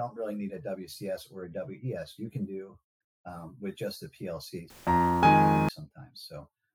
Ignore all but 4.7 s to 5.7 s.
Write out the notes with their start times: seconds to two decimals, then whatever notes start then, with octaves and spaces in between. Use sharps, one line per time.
4.87 F2 A#5
5.22 D#3 G#3 G#5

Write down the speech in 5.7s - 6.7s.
sometimes. So,